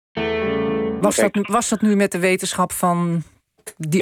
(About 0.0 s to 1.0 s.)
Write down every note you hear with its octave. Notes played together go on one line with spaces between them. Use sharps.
E2 A3
C#3 G3
E2